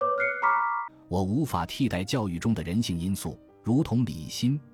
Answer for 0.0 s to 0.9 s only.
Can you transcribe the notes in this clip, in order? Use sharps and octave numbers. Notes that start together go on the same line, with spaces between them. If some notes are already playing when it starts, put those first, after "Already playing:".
B4 C#5 D6
F6 F#6 C7 C#7
A#5 B5 C#6 D6 F6 B6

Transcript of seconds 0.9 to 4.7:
我无法替代教育中的人性因素，如同理心。